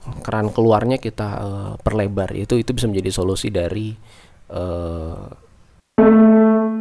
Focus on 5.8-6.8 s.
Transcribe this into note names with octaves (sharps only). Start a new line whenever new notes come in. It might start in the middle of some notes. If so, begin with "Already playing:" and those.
A3